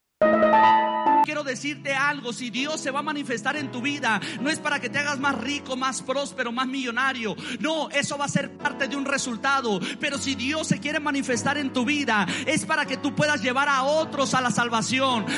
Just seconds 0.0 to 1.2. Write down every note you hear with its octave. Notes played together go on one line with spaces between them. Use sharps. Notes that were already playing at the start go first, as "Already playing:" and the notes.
A3 E4 D#5
E5
D#5
A5
B5
C#4 E4 A5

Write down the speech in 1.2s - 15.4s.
quiero decirte algo, si Dios se va a manifestar en tu vida, no es para que te hagas más rico, más próspero, más millonario. No, eso va a ser parte de un resultado. Pero si Dios se quiere manifestar en tu vida, es para que tú puedas llevar a otros a la salvación,